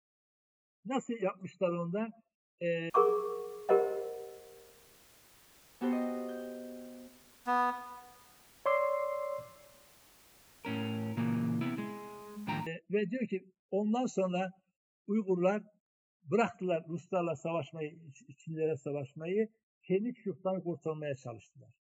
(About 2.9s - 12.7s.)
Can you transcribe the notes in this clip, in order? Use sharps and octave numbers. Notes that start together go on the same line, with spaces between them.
G#4 A#4 F#5 C#6 D6
G4 A#4 C5 D#5 F#5
B3 F#4 G4 A4 C5
D#5
G6
B3
C#5 D5 C6 D6 E6 C7
A2 C#4 A#4
A#2 C#3 E3 A#3
C3 B3 E4
G#3
D#2 A2 D3 F3 G5 A#5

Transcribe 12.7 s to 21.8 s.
ve diyor ki ondan sonra Uygurlar bıraktılar Ruslarla savaşmayı, Çinlere savaşmayı, kendi çocuklarını kurtarmaya çalıştılar.